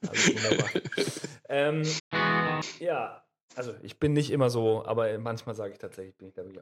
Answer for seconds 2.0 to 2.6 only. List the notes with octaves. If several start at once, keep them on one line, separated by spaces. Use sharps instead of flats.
E3 G#3 B3 F#4
D#3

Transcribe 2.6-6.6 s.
ja, Also ich bin nicht immer so, aber manchmal sage ich tatsächlich, bin ich glaube ich